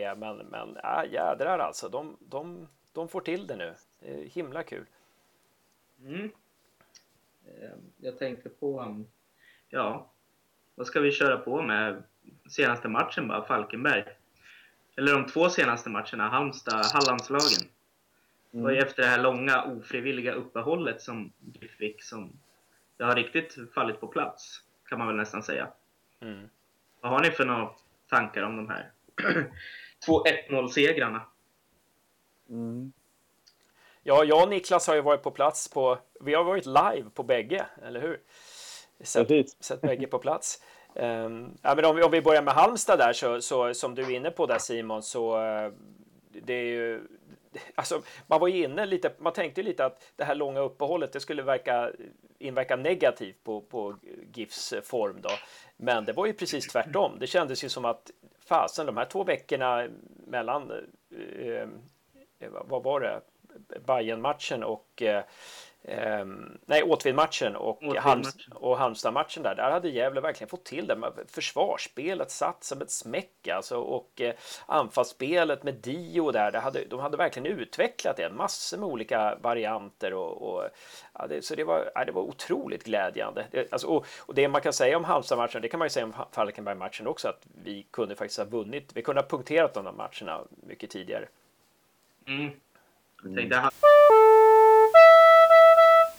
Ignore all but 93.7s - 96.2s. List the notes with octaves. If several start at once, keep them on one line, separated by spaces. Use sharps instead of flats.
D5
A4
E5
E5
E5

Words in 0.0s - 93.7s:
är. Men, men ja, jädrar alltså, de, de, de får till det nu. Det är himla kul. Mm. Eh, jag tänkte på, um, ja, vad ska vi köra på med senaste matchen bara, Falkenberg? eller de två senaste matcherna, Halmstad, Hallandslagen. Mm. Och efter det här långa ofrivilliga uppehållet som GIF fick, som det har riktigt fallit på plats, kan man väl nästan säga. Mm. Vad har ni för några tankar om de här två 1-0-segrarna? Mm. Ja, jag och Niklas har ju varit på plats på, vi har varit live på bägge, eller hur? Sett, sett bägge på plats. Um, ja, men om, vi, om vi börjar med Halmstad där så, så som du är inne på där Simon så uh, det är ju Alltså, man var ju inne lite, man tänkte lite att det här långa uppehållet det skulle verka, inverka negativt på, på GIFs form då. Men det var ju precis tvärtom. Det kändes ju som att fasen, de här två veckorna mellan, eh, vad var det, Bayern-matchen och eh, Um, nej, Åtvid-matchen och, Halms och Halmstad-matchen där, där hade Gävle verkligen fått till det. Försvarsspelet satt som ett smäck alltså och eh, anfallsspelet med Dio där, det hade, de hade verkligen utvecklat det. Massor med olika varianter och, och ja, det, så det var, ja, det var otroligt glädjande. Det, alltså, och, och, det man kan säga om Halmstad-matchen, det kan man ju säga om Falkenberg-matchen också, att vi kunde faktiskt ha vunnit. Vi kunde ha punkterat de där matcherna mycket tidigare. Mm. Jag tänkte,